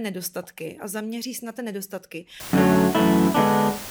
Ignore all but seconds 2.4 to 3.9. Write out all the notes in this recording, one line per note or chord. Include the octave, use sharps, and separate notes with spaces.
F#2 D3 F#3 A3
F#2 E3 A3 E4
D3 G#3 B3 D4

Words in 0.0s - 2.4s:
nedostatky a zaměří se na ty nedostatky,